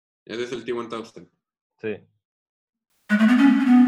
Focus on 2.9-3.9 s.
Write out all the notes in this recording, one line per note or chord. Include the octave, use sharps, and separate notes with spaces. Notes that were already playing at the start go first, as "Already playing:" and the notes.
G#3
A3
B3
C#4
C#4
B3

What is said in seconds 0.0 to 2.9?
ese es el T-1000. Sí.